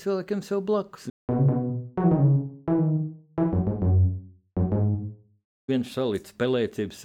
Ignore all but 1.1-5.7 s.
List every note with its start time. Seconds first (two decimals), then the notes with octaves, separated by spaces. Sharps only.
1.29 B2
1.39 C#3
1.49 B2
1.97 F#3
2.04 E3
2.11 D#3
2.18 C#3
2.68 E3
2.78 D#3
3.38 E3
3.53 F#2
3.67 G#2
3.82 F#2
4.57 F#2
4.72 G#2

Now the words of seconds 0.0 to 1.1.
cilvēkiem sev blakus.